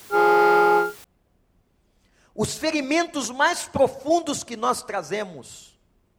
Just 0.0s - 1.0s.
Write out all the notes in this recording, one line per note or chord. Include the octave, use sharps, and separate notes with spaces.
F3 G#4 F6